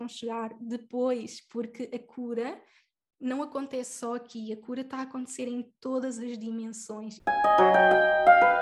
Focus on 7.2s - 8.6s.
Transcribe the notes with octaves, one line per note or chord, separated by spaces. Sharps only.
G#5
D#5
F#3
G5
G5
F5
B4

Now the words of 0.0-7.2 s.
vão chegar depois, porque a cura não acontece só aqui, a cura está a acontecer em todas as dimensões.